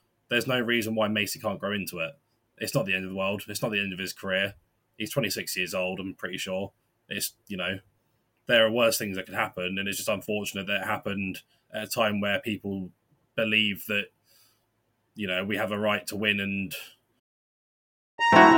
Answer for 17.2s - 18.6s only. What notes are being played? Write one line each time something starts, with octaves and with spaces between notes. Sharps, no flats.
A#5
A3 C4 E4 F#4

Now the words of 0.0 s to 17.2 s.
there's no reason why Macey can't grow into it. It's not the end of the world. It's not the end of his career. He's 26 years old. I'm pretty sure. It's you know there are worse things that could happen, and it's just unfortunate that it happened a time where people believe that you know we have a right to win and